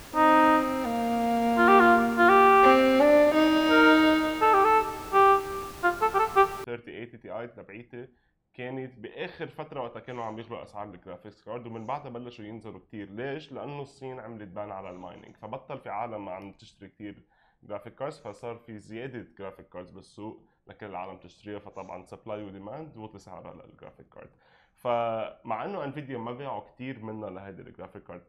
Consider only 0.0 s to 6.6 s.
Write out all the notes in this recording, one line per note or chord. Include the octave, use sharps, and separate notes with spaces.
C4 D#4
A#3
F4
G4
F4
F4
G4
C4
D4
D#4
A#4
A4
G4
A4
G4
F4
A4
G4
A4
G4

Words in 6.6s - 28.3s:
3080 Ti تبعيتي كانت بآخر فترة وقتها كانوا عم يغلوا أسعار ال graphics card ومن بعدها بلشوا ينزلوا كتير. ليش؟ لأنه الصين عملت ban على ال mining فبطل في عالم عم تشتري كتير graphic cards فصار في زيادة graphic cards بالسوق لكل العالم تشتريها فطبعا supply و demand وطي سعرها لل graphic card فمع إنه Nvidia ما باعوا كثير منها لهيدي ال graphic card